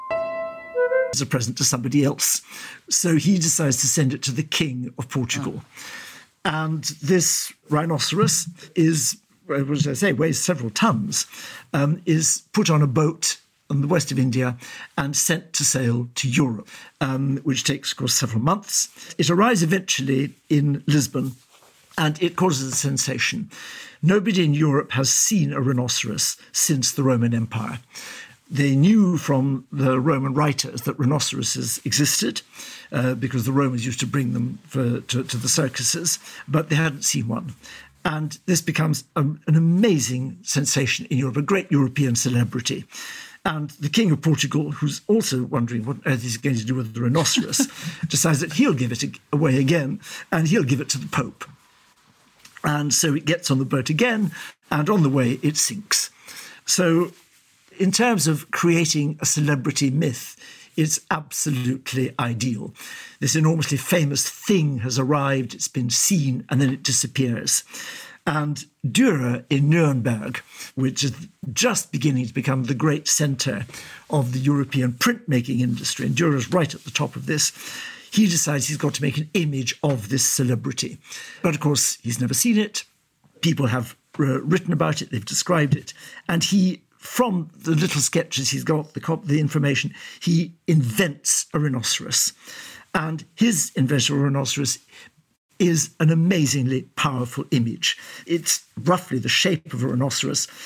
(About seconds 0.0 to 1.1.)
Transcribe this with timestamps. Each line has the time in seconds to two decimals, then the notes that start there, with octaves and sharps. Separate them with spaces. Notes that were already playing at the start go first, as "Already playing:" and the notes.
Already playing: C6
0.11 E5
0.75 B4
0.90 C5